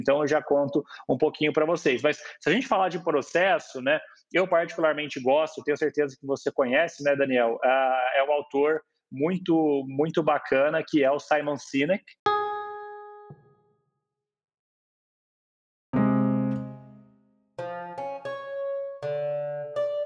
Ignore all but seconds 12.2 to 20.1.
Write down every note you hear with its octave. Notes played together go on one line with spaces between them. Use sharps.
G#4
C3 G#3
F3
C#4
C#5
D3
D5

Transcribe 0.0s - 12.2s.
Então eu já conto um pouquinho para vocês. Mas se a gente falar de processo, né, eu particularmente gosto, tenho certeza que você conhece, né, Daniel, uh, é o autor muito, muito bacana, que é o Simon Sinek,